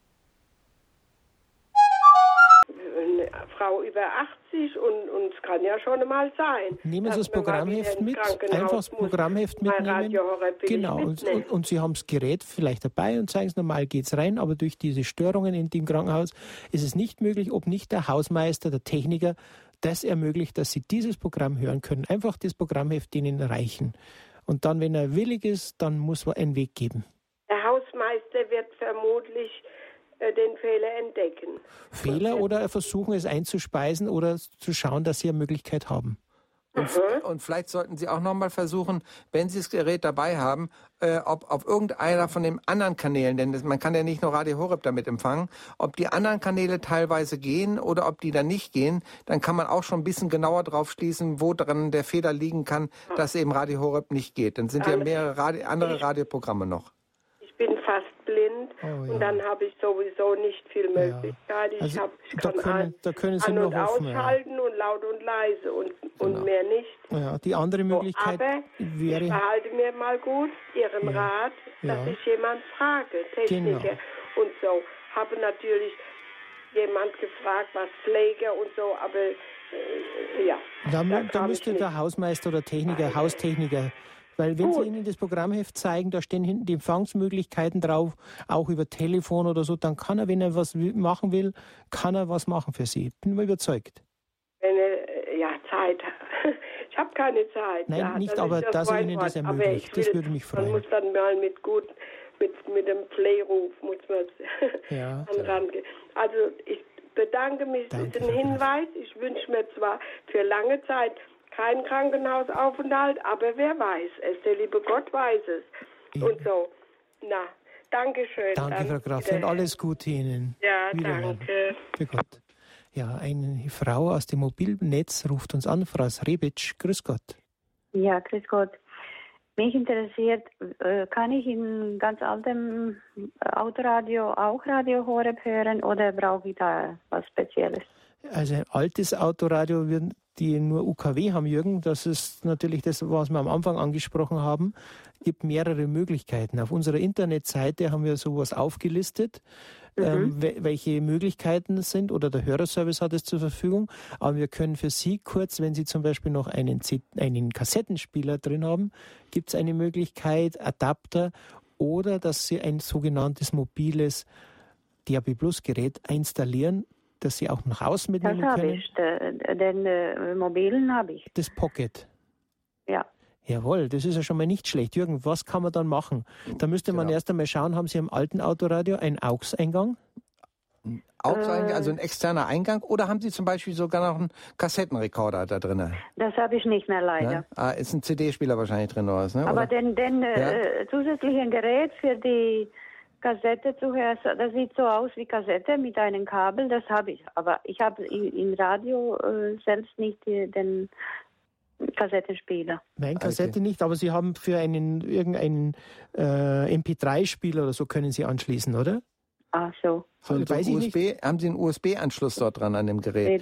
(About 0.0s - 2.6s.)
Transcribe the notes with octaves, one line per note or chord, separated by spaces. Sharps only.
G#5
G5
D6
F#5
F6
E6